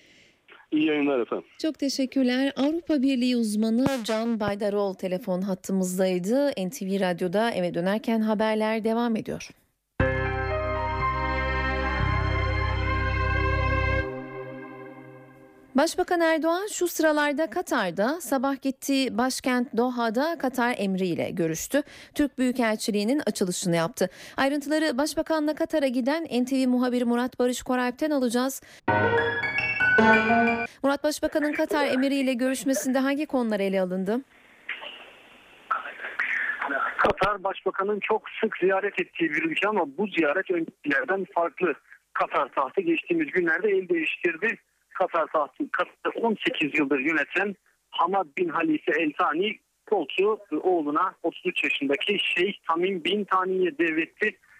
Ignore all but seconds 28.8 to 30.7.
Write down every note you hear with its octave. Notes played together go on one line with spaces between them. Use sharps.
G#2
A#4
G#6
C#7
E7
F#6
A3
D7
A#3
D7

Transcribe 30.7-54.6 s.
Murat Başbakan'ın Katar emiriyle görüşmesinde hangi konular ele alındı? Katar Başbakan'ın çok sık ziyaret ettiği bir ülke ama bu ziyaret öncekilerden farklı. Katar tahtı geçtiğimiz günlerde el değiştirdi. Katar tahtını Katar 18 yıldır yöneten Hamad bin Halife El Tani koltuğu oğluna 33 yaşındaki Şeyh Tamim bin Tani'ye devretti.